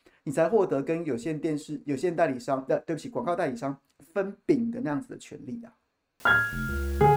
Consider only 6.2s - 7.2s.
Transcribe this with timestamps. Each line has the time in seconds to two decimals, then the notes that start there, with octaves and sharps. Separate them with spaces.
6.25 F6 G#6
6.52 F1
6.68 C#2
7.01 D3 G#4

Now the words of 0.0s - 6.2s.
你才获得跟有线电视、有线代理商的，对不起，广告代理商分饼的那样子的权利啊。